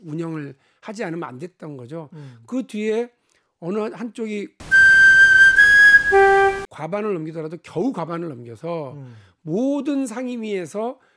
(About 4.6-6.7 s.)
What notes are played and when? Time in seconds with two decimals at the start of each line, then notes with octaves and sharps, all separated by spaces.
4.72 G6
5.57 G#6
6.11 G4